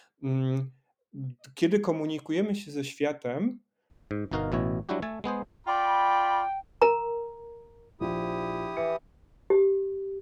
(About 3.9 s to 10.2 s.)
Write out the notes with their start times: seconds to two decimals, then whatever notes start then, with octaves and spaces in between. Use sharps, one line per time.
4.11 G#2
4.31 G1 B2 D#4 F#4 A#4 F5
4.52 A1 B2 E4 C#5
4.89 F#3 G3 D4 E4 F#4 G4
5.02 A3 A4 G#5 A5
5.24 G#3 B3 G#4 C5
5.67 F4 D5 G5 B5
6.82 A#4 A#5
8.01 A#1 F3 E4 G4 D#6
8.77 E3 C#7
9.50 G4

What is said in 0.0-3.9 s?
mm, kiedy komunikujemy się ze światem,